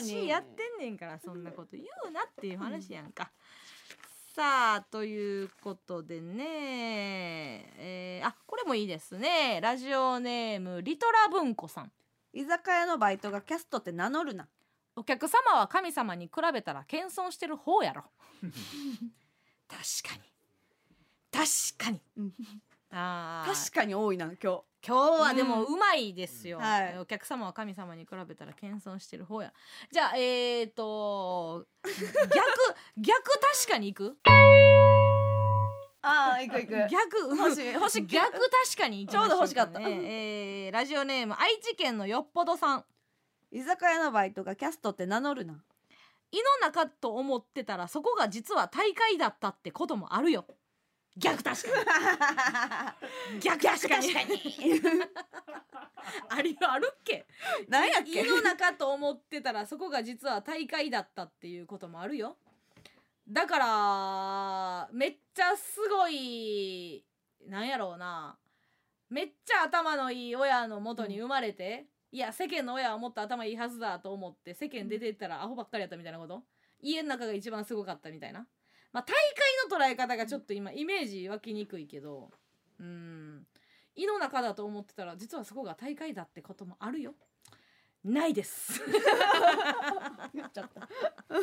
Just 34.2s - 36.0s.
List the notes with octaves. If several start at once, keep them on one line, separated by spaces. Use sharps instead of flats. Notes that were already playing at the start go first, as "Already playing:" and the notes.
G#2 C#5 B5